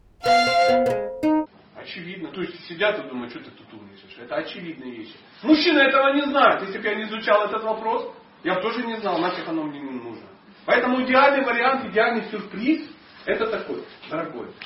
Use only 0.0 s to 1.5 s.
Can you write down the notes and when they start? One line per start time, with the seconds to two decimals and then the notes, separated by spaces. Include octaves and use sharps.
0.25 B3 F5
0.47 C4
0.68 B3
0.86 B3
0.90 G#3
1.23 D#4